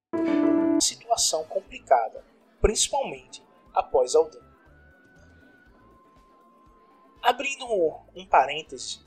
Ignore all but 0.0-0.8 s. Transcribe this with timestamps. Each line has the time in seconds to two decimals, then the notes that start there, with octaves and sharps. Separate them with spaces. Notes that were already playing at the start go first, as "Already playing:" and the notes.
0.13 E4
0.28 D4
0.43 E4
0.58 D4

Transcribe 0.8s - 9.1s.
situação complicada, principalmente após Alden. Abrindo um parêntese